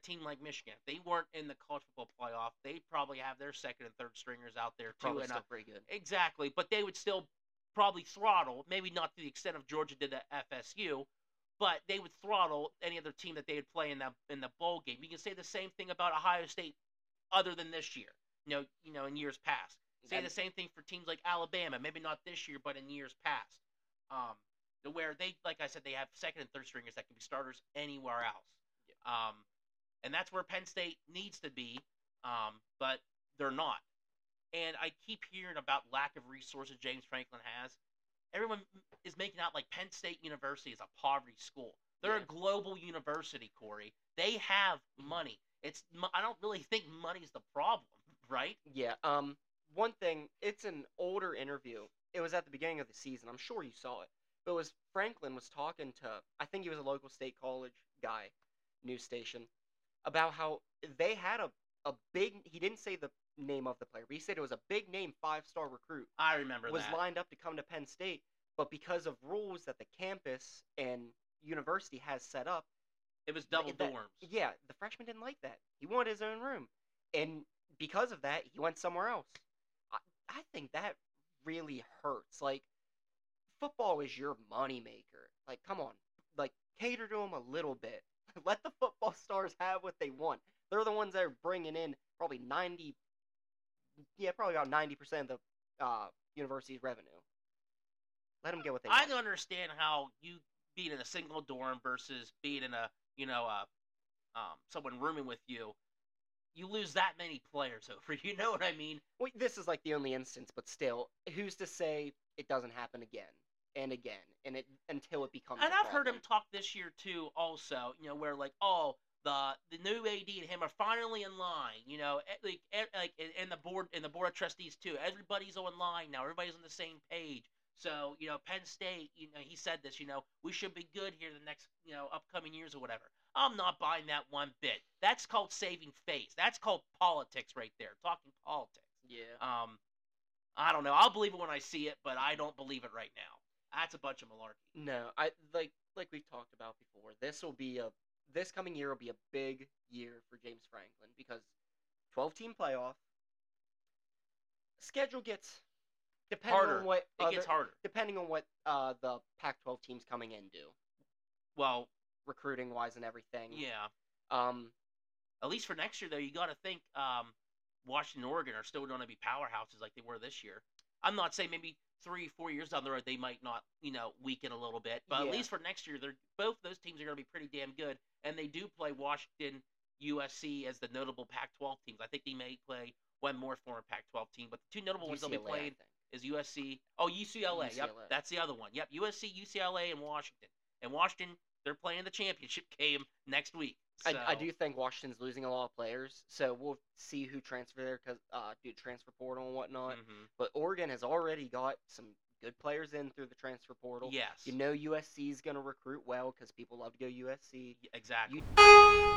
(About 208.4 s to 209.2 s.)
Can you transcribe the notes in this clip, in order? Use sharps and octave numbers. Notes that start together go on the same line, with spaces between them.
G#4